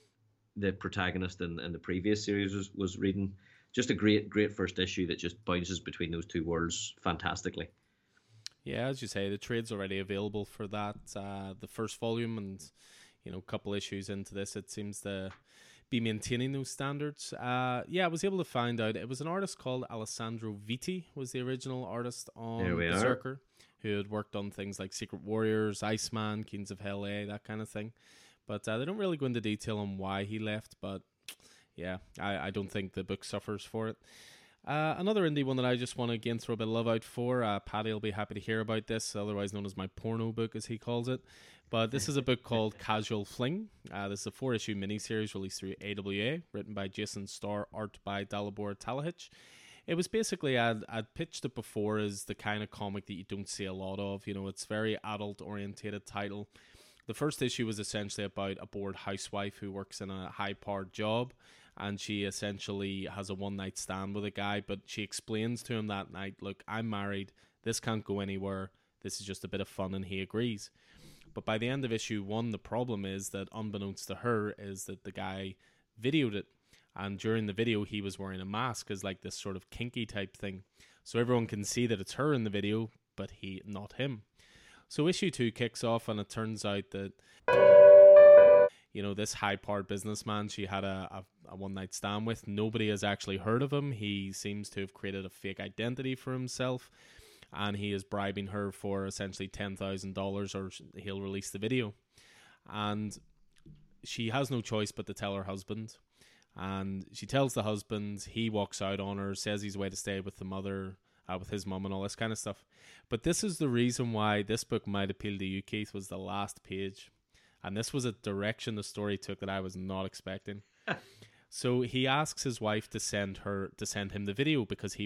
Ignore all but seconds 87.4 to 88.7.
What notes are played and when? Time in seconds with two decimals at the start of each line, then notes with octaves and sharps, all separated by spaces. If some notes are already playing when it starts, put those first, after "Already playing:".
87.48 B4
87.53 G3 C#5
88.16 D5
88.37 B4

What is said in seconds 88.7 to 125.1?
you know, this high powered businessman she had a, a, a one night stand with. Nobody has actually heard of him. He seems to have created a fake identity for himself and he is bribing her for essentially $10,000 or he'll release the video. And she has no choice but to tell her husband. And she tells the husband, he walks out on her, says he's away to stay with the mother, uh, with his mum, and all this kind of stuff. But this is the reason why this book might appeal to you, Keith, was the last page. And this was a direction the story took that I was not expecting. so he asks his wife to send her to send him the video because he